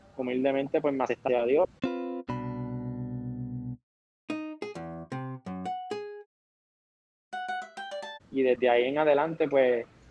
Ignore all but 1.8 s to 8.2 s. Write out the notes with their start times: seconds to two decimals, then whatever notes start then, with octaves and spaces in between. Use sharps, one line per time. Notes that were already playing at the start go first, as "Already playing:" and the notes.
1.84 C4 F4 B4
2.29 C2 B2 D4 B5
4.30 D#4
4.62 G#4
4.75 E2
5.12 C3
5.46 F#2
5.65 F#5
5.91 G#4
7.33 F#5
7.48 F#5
7.62 E5
7.77 G5
7.91 D5
8.02 A5